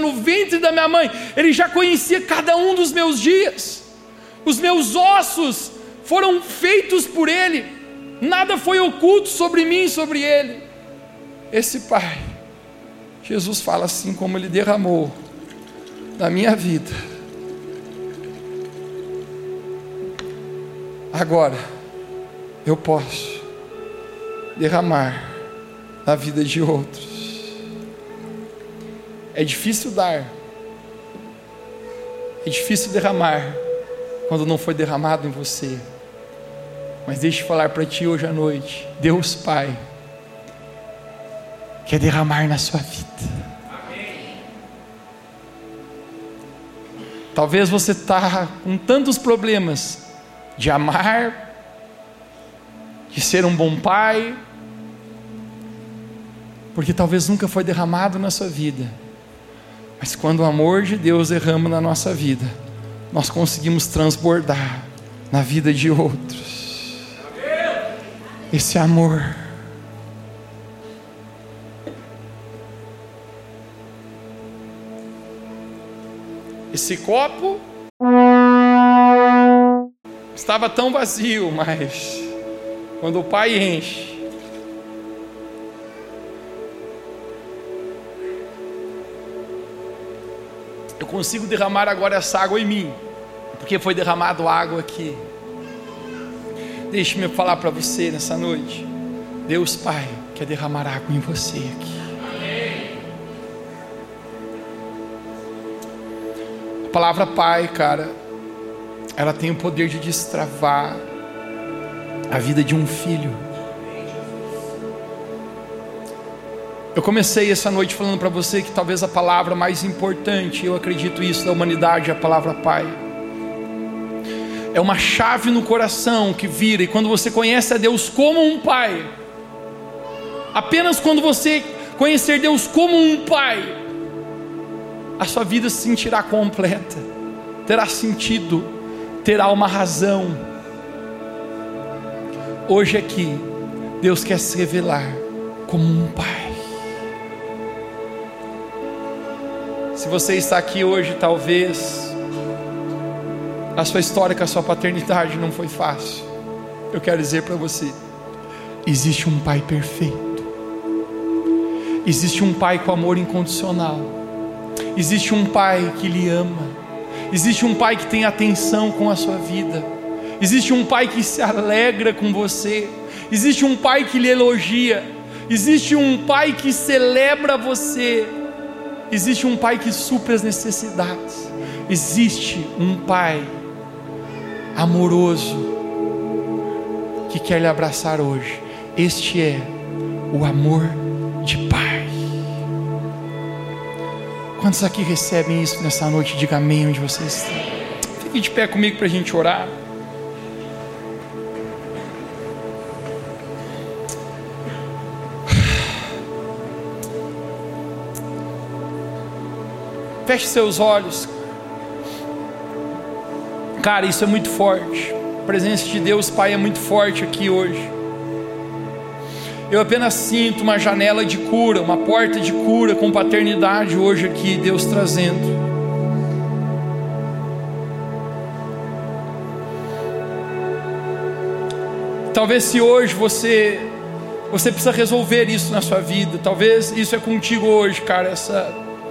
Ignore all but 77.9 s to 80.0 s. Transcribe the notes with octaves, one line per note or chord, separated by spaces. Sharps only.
B3